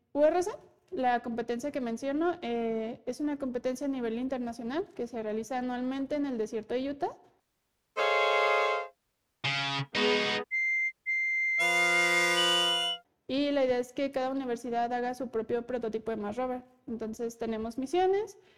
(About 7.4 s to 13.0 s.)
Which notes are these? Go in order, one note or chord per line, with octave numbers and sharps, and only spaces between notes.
G#4 A4 C5 C#5 D#5 F5
C#3
G#3 B3 D#4 F#4 G#4
C7
C7
F3 B4 F5
F#7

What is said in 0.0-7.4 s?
URC, la competencia que menciono, eh, es una competencia a nivel internacional que se realiza anualmente en el desierto de Utah